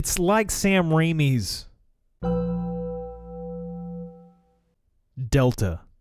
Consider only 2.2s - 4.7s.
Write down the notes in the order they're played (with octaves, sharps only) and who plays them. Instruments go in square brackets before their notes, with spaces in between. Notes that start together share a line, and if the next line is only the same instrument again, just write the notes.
[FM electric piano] A#1 F3 B4 G5 E6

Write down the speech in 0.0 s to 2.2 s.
It's like Sam Raimi's